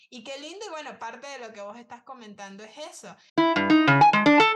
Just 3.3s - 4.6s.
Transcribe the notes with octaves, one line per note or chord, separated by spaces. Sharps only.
E4
G2
D#4
C#3
G#5
G#3
D4
A4